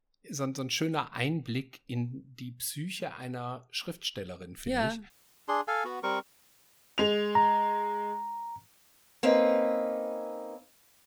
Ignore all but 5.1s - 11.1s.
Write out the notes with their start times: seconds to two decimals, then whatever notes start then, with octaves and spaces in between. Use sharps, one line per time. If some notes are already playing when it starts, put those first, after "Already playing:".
5.48 D4 G#4 C6
5.68 A4 F5 G#5
5.85 B3 F#4
6.03 G3 C4 A#4 C#6
6.98 G#3 F7
7.35 A#5
9.23 A#3 C4 C#4 D#4 B4